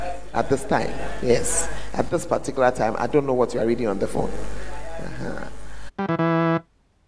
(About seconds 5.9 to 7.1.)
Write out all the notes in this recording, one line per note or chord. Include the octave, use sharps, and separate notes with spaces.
G3
E3
E3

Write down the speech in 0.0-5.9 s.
at this time. Yes at this particular time i don't know what you are reading on the phone. Uh-huh.